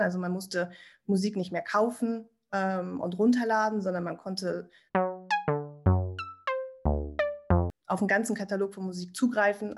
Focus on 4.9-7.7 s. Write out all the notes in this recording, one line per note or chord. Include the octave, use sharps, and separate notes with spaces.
F#3
G#5
D3
F#2
E6
C5
D2
D5
F2